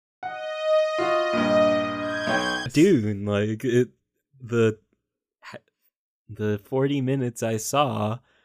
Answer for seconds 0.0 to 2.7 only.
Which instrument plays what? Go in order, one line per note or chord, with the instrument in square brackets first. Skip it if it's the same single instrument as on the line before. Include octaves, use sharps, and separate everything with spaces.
[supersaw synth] D#5 [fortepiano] F#5
[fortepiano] F4 F#4
A#1 G2
[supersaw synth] G6 G#6
[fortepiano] B1 C#5 G5